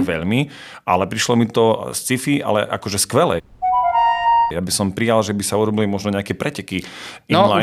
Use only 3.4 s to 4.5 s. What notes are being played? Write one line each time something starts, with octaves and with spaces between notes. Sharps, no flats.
F#5
B5
F5
A#5